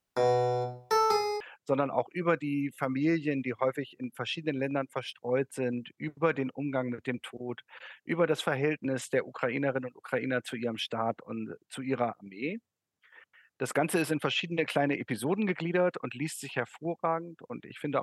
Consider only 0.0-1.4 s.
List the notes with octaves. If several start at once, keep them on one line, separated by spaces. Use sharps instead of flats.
B2
A4
G#4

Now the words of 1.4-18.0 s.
sondern auch über die Familien, die häufig in verschiedenen Ländern verstreut sind, über den Umgang mit dem Tod, über das Verhältnis der Ukrainerinnen und Ukrainer zu ihrem Staat und zu ihrer Armee. Das Ganze ist in verschiedene kleine Episoden gegliedert und liest sich hervorragend und ich finde